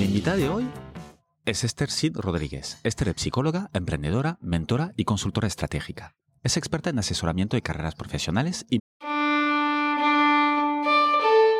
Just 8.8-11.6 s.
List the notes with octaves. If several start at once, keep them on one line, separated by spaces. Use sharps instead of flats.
D4
D4
D5
A4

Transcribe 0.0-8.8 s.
invitada de hoy es Esther Sid Rodríguez. Esther es psicóloga, emprendedora, mentora y consultora estratégica. Es experta en asesoramiento de carreras profesionales y